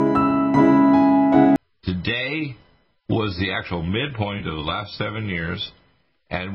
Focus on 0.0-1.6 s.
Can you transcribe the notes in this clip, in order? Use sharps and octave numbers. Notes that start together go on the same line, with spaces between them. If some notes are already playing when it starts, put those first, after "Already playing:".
Already playing: C#3 G#3 E4 B5
E6
C#3 G#3 E4 B5
G#5
C#3 G#3 E4 F#5